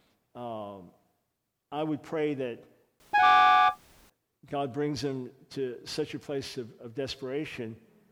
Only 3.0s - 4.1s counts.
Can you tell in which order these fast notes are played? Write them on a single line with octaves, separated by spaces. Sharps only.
G#5 F#5 D6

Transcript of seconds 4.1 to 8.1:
God brings him to such a place of, of desperation